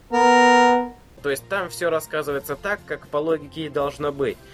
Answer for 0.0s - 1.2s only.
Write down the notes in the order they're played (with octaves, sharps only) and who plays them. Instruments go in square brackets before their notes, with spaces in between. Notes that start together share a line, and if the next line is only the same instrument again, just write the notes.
[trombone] B3 [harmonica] A#4